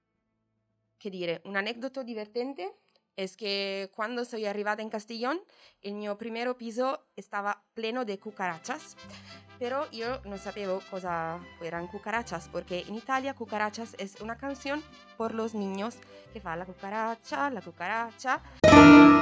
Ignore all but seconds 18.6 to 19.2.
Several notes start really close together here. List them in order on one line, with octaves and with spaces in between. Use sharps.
D#5 E4 D4 A#4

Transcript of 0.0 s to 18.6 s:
¿qué dire? Un anécdota divertente es que cuando soy arrivata en Castellón, el mio primer piso estaba pleno de cucarachas, pero yo no sabía cosa fueran cucarachas, porque en Italia cucarachas es una canción por los niños que fa la cucaracha, la cucaracha,